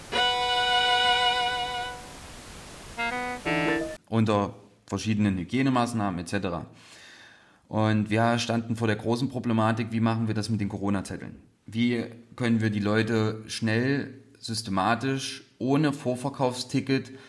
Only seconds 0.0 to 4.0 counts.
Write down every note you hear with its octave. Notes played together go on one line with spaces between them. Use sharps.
B4 F#5
A#3
B3
D3 E3 D#4 E4
E4 A#4 A6
D#5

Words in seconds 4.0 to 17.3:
Unter verschiedenen Hygienemaßnahmen etc. Und wir standen vor der großen Problematik, wie machen wir das mit den Corona-Zetteln? Wie können wir die Leute schnell, systematisch, ohne Vorverkaufsticket